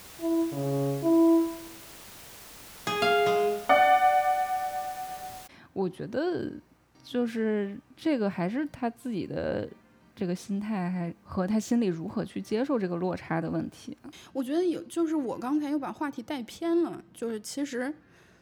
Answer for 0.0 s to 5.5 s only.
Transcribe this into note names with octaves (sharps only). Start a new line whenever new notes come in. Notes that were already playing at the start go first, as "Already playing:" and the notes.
E4
C#3
E4
G#4
F5
G#3
D5 F#5